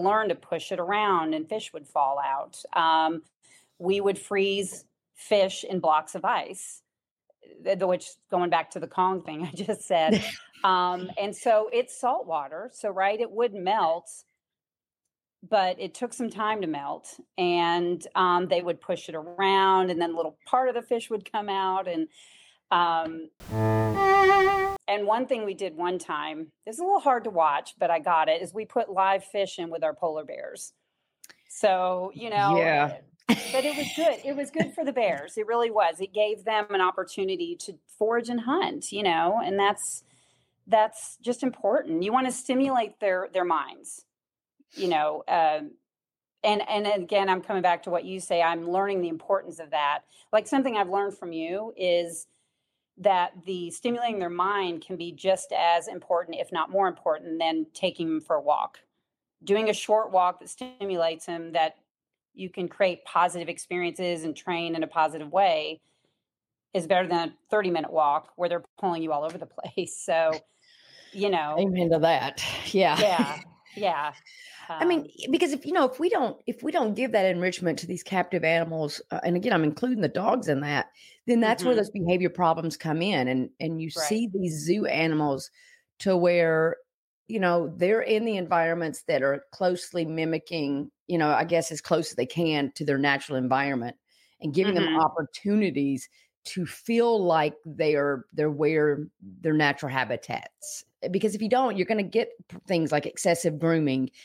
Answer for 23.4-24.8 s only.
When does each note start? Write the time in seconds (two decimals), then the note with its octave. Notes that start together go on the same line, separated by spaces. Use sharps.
23.51 A2
23.98 G4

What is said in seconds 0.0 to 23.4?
learn to push it around and fish would fall out. Um, we would freeze fish in blocks of ice which going back to the Kong thing I just said. um, and so it's salt water. So, right, it would melt but it took some time to melt and um, they would push it around and then a little part of the fish would come out and um,